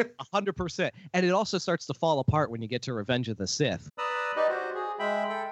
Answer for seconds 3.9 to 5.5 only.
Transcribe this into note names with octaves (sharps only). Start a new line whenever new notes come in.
B4 D5 A#5 B5 D#6 E6
D#4 G4 B4 D5 D#5
F#4 C5
G#4
G#3 E5 G5 B5
A4 G5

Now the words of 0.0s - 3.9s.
a hundred percent. And it also starts to fall apart when you get to Revenge of the Sith,